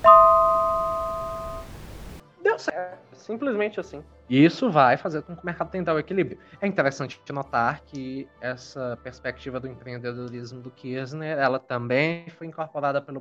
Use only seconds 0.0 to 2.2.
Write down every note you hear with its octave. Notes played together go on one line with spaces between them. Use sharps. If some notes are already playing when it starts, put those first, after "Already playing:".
E5 C6 D#6